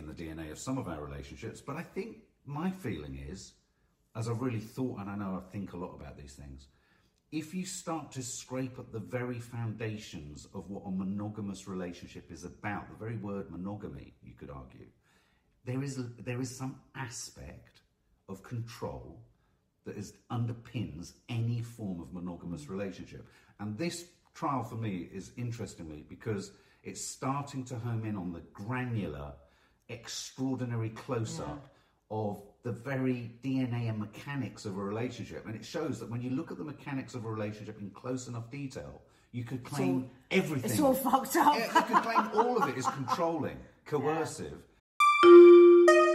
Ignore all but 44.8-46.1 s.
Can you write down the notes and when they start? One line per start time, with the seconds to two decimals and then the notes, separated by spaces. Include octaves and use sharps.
45.00 D6
45.23 F4
45.88 D#5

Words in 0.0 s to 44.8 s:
in the DNA of some of our relationships, but I think my feeling is, as I've really thought, and I know I think a lot about these things, if you start to scrape at the very foundations of what a monogamous relationship is about, the very word monogamy, you could argue, there is there is some aspect of control that is underpins any form of monogamous relationship. And this trial for me is interesting me because it's starting to home in on the granular, extraordinary close up of the very DNA and mechanics of a relationship. And it shows that when you look at the mechanics of a relationship in close enough detail, you could claim all- everything. it's all fucked up. Yeah, you could claim all of it is controlling, coercive,